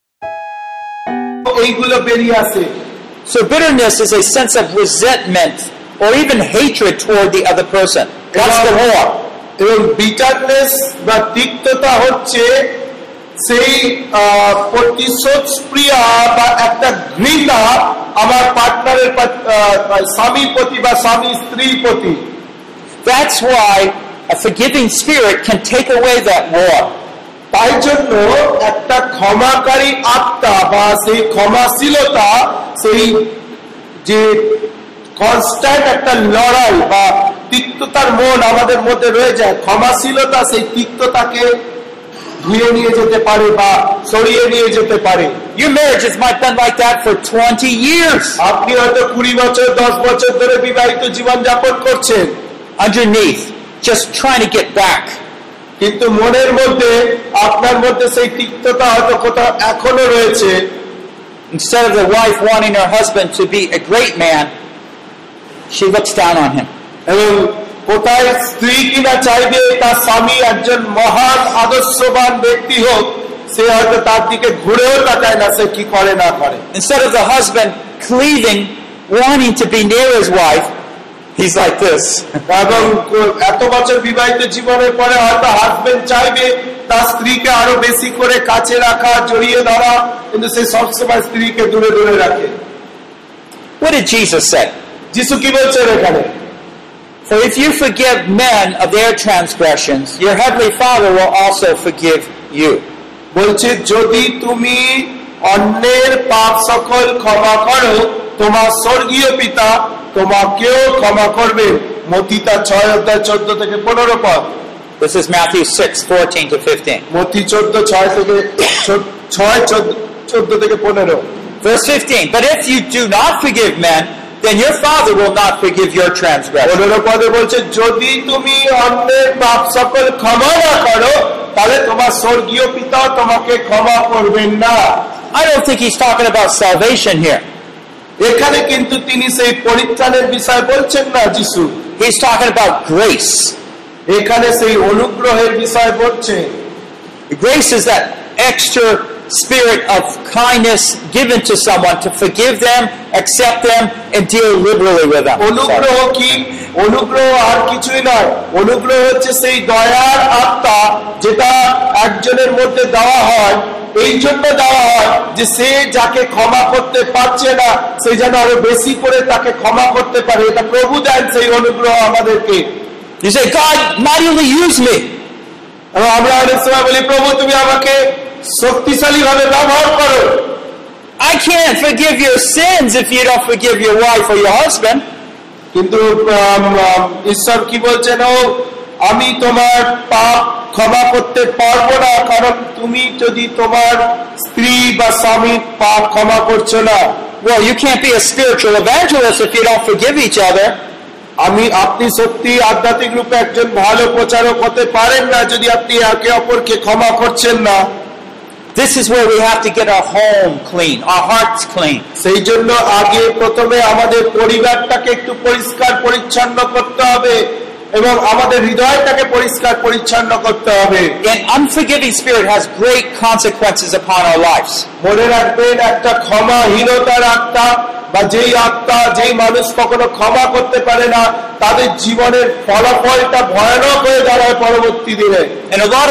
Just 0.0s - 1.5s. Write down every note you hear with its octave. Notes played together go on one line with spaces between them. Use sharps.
E5 G#5
B3 G4 F#5 A#6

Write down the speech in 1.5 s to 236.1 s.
এইগুলো বেরিয়ে আসে। So bitterness is a sense of resentment. Or even hatred toward the other person. That's the war. এবং বিটারনেস বা তিক্ততা হচ্ছে সেই আহ, প্রতিশোধ স্প্রিয়া বা একটা ঘৃণা আমার পার্টনারের স্বামীর প্রতি বা স্বামী স্ত্রীর প্রতি That's why a forgiving spirit can take away that war. তাই জন্য একটা ক্ষমাকারী আত্মা বা সেই ক্ষমাশীলতা সেই যে কনস্ট্যান্ট একটা লড়াই বা তিক্ততার মন আমাদের মধ্যে রয়ে যায় ক্ষমাশীলতা সেই তিক্ততাকে ধুয়ে নিয়ে যেতে পারে বা সরিয়ে নিয়ে যেতে পারে Your marriages might have been like that for 20 years. আপনি হয়তো কুড়ি বছর দশ বছর ধরে বিবাহিত জীবন যাপন করছেন Underneath, just trying to get back. কিন্তু মনের মধ্যে আপনার মধ্যে সেই তিক্ততা হয়তো কোথাও এখনও রয়েছে Instead of the wife wanting her husband to be a great man, she looks down on him. এবং কোথায় স্ত্রী কিনা চাইবে তার স্বামী একজন মহান আদর্শবান ব্যক্তি হোক সে হয়তো তার দিকে ঘুরেও তাকায় না সে কি করে না করে Instead of the husband cleaving, wanting to be near his wife, he's like this. এবং এত বছর বিবাহিত জীবনের পরে হয়তো হাজবেন্ড চাইবে তার স্ত্রীকে আরও বেশি করে কাছে রাখা জড়িয়ে ধরা কিন্তু সে সবসময় স্ত্রীকে দূরে দূরে রাখে What did Jesus say? যিশু কি বলছেন এখানে For if you forgive men of their transgressions, your heavenly Father will also forgive you. বলছে যদি তুমি অন্যের পাপ সকল ক্ষমা করো তোমার স্বর্গীয় পিতা তোমাকেও ক্ষমা করবে মতিতা ছয় অধ্যায় চোদ্দ থেকে পনেরো পদ This is Matthew 6, 14 to 15. মতি চোদ্দ ছয় থেকে চোদ্দ- ছয় চোদ্দ চোদ্দ থেকে পনেরো Verse 15. But if you do not forgive men, then your Father will not forgive your transgressions. পদে বলছে যদি তুমি অন্যের পাপ সকল ক্ষমা না করো তাহলে তোমার স্বর্গীয় পিতাও তোমাকে ক্ষমা করবেন না I don't think he's talking about salvation here. এখানে কিন্তু তিনি সেই পরিত্রাণের বিষয় বলছেন না যিশু He's talking about grace. এখানে সেই অনুগ্রহের বিষয় বলছে Grace is that extra spirit of kindness given to someone to forgive them, accept them, and deal liberally with them. অনুগ্রহ কি? অনুগ্রহ আর কিছুই নয়। অনুগ্রহ হচ্ছে সেই দয়ার আত্মা যেটা একজনের মধ্যে দেওয়া হয়। এই জন্য দেওয়া হয় যে সে যাকে ক্ষমা করতে পারছে না সে যেন আরও বেশি করে তাকে ক্ষমা করতে পারে। এটা প্রভু দেন সেই অনুগ্রহ আমাদেরকে। You say, God, mightily use me. এবং আমরা অনেক সময় বলি প্রভু তুমি আমাকে শক্তিশালী ভাবে ব্যবহার করো I can't forgive your sins if you don't forgive your wife or your husband. কিন্তু ঈশ্বর কি বলছেন ও আমি তোমার পাপ ক্ষমা করতে পারব না কারণ তুমি যদি তোমার স্ত্রী বা স্বামীর পাপ ক্ষমা করছ না Well, you can't be a spiritual evangelist if you don't forgive each other. আমি আপনি সত্যি আধ্যাত্মিক রূপে একজন ভালো প্রচারক হতে পারেন না যদি আপনি একে অপরকে ক্ষমা করছেন না This is where we have to get our home clean, our hearts clean. সেই জন্য আগে প্রথমে আমাদের পরিবারটাকে একটু পরিষ্কার পরিচ্ছন্ন করতে হবে এবং আমাদের হৃদয়টাকে পরিষ্কার পরিচ্ছন্ন করতে হবে An unforgiving spirit has great consequences upon our lives. মনে রাখবেন একটা ক্ষমাহীনতার আত্মা বা যেই আত্মা যেই মানুষ কখনো ক্ষমা করতে পারে না তাদের জীবনের ফলাফলটা ভয়ানক হয়ে দাঁড়ায় পরবর্তী দিনে And a lot